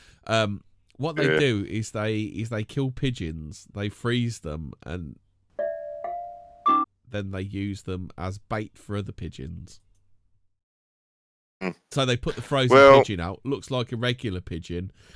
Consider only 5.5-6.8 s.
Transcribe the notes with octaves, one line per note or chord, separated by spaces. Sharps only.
D5 E5
F5
C#4 D#4 B4 C#6 D6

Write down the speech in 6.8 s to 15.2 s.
then they use them as bait for other pigeons. Hmm. So they put the frozen Well- pigeon out. Looks like a regular pigeon.